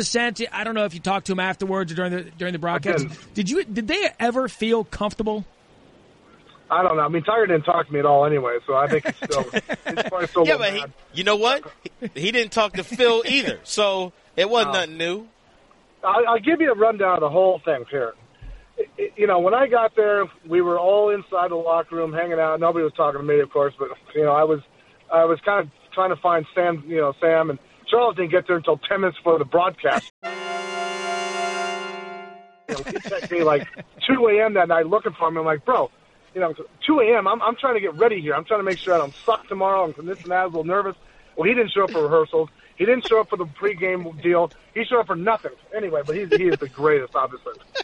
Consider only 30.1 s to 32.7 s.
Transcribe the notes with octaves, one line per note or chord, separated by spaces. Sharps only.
F3 G3 F#4 F5